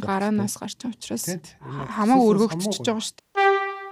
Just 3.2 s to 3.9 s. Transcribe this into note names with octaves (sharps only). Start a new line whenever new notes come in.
G4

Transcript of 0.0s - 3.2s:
гараанаас гарч байгаа учраас хамаагүй өргөгчөж байгаа шүү